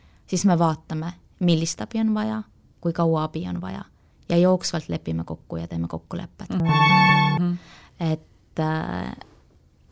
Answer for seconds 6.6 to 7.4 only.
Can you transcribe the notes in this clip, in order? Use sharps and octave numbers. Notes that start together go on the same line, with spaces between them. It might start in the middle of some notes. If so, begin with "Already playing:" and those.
Already playing: E3
D3 A5 C#6
F#3
D3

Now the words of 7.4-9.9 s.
-hmm. et äh,